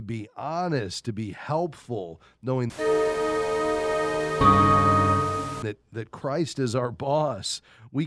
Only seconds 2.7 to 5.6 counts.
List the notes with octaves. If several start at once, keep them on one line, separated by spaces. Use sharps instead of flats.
D#2 D#4 A4 D#5
G2 C#3 C#6 D#6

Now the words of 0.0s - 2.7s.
be honest, to be helpful, knowing